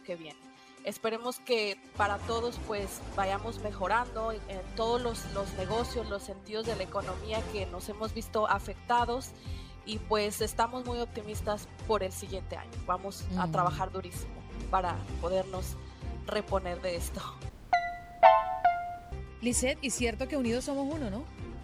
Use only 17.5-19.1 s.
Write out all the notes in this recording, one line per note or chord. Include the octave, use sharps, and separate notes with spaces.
F5 B6
E5 F#5 A5 C6
F5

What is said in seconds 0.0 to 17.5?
que viene. Esperemos que para todos pues vayamos mejorando en, todos los, negocios, los sentidos de la economía que nos hemos visto afectados y pues estamos muy optimistas por el siguiente año. Vamos a mm. trabajar durísimo para podernos reponer de esto.